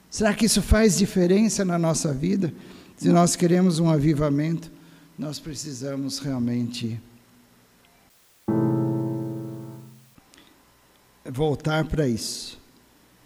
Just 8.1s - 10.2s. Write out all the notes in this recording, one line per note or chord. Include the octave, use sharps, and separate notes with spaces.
A2 C3 E3 G#3 A3 D#4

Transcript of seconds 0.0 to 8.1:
Será que isso faz diferença na nossa vida? Se nós queremos um avivamento, nós precisamos realmente